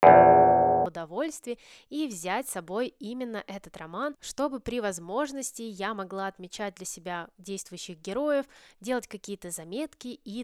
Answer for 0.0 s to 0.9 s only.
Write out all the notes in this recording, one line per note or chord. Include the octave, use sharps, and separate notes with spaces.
A#1 E2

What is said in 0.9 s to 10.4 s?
удовольствии и взять с собой именно этот роман, чтобы при возможности я могла отмечать для себя действующих героев, делать какие-то заметки и